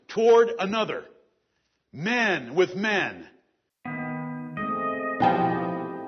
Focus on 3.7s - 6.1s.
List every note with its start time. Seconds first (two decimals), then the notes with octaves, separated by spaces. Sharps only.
3.85 D#3 B3
4.57 G#3 A3 C4 D#5
5.20 G#2 B2 F3 E4 G4 G5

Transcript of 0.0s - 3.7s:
toward another, men with men,